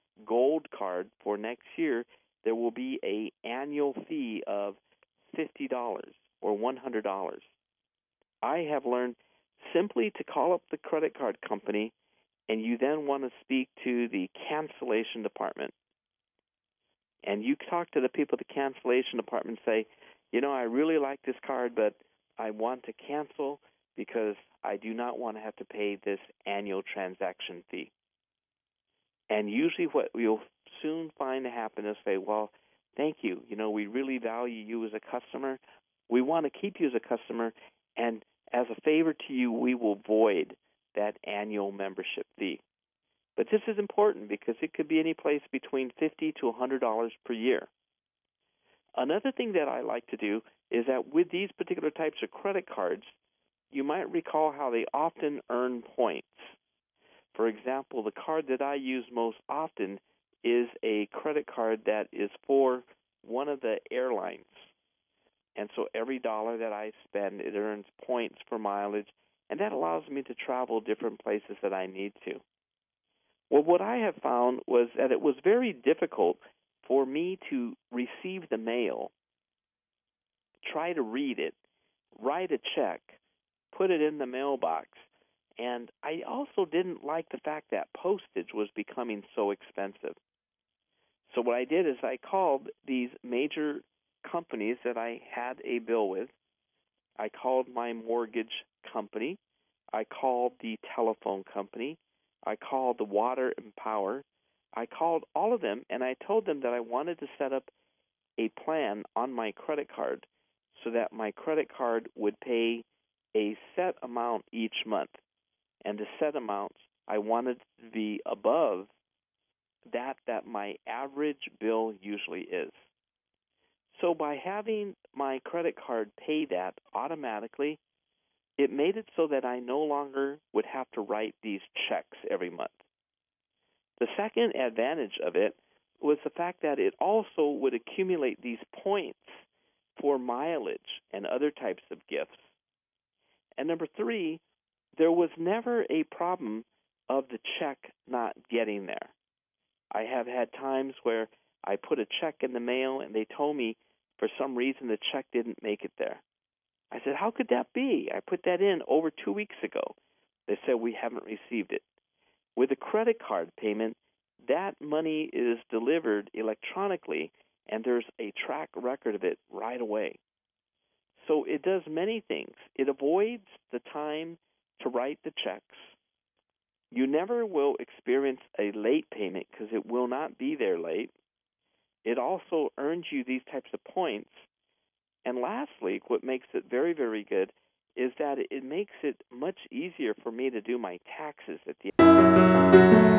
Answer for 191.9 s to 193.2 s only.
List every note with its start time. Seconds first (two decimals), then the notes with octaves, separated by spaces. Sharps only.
191.99 F#2 E4
192.18 F#3
192.36 F#3
192.54 F#2
192.73 F#3 F#4
192.92 A3